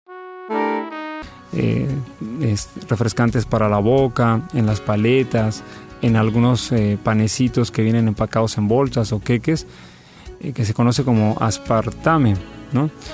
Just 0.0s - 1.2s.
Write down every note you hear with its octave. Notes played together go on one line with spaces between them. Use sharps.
F#4
A3 D4 E4 G4 A#4
D#4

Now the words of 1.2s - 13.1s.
eh, refrescantes para la boca, en las paletas, en algunos eh, panecitos que vienen empacados en bolsas o queques, que se conoce como aspartame. ¿no?